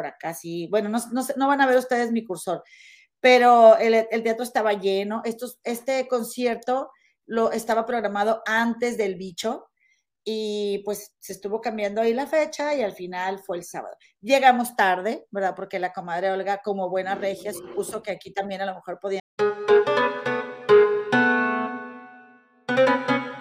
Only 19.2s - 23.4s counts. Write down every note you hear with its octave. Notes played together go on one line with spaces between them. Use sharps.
G#3
G#3 A#3
D4
B3 C#4
A3 B3
G#3 A#3
A3 B3
B3
C4
B3 C#4
B3 C#4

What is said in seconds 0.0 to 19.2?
acá, sí, bueno, no, no, van a ver ustedes mi cursor, pero el, el teatro estaba lleno, Estos, este concierto lo estaba programado antes del bicho y pues se estuvo cambiando ahí la fecha y al final fue el sábado. Llegamos tarde, ¿verdad? Porque la comadre Olga, como buena regia, puso que aquí también a lo mejor podía